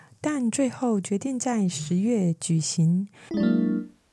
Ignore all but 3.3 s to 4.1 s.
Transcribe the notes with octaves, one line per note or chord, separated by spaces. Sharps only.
F#3 G#3 A#3 D4 E4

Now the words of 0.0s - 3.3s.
但最后决定在十月举行。